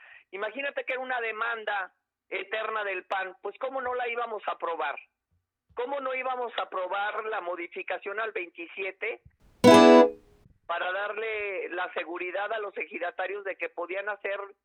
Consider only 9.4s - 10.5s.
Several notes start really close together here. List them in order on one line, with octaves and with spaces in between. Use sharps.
B3 E4 G#4 D4